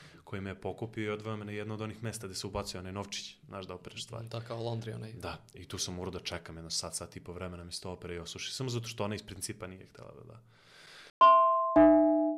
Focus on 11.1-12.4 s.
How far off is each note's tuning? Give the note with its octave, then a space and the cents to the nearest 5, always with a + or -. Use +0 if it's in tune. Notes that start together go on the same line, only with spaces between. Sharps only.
E5 +0 C6 +0
D#4 -35 E5 +0 G#5 +0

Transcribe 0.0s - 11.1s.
koji me je pokupio i odveo me na jedno od onih mesta gde se ubacio onaj novčić, znaš da opereš stvari. Da, kao laundry onaj. Da, i tu sam morao da čekam jedno sat, sat i po vremena mi se to opere i osuši. Samo zato što ona iz principa nije htela da da.